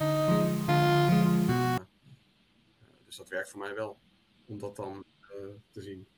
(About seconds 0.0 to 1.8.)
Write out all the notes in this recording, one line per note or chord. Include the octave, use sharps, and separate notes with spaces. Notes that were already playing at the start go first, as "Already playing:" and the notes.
Already playing: D3 D#4
F3 G#3
D3 F4
F3 G#3
B2 F#4